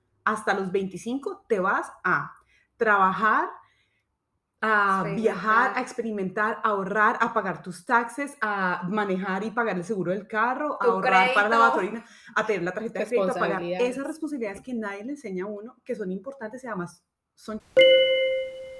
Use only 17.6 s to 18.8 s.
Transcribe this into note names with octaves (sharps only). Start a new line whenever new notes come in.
C5 C7 F#7